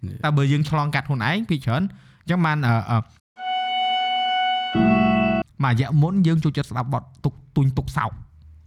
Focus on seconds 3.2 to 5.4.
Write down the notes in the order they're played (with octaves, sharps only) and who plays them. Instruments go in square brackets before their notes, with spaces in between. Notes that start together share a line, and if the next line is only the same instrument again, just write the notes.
[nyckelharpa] F#5
[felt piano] C2 A2 [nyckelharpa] F#4 E5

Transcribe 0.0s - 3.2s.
តែបើយើងឆ្លងកាត់ខ្លួនឯងពីច្រើនអញ្ចឹងបានអឺអឺ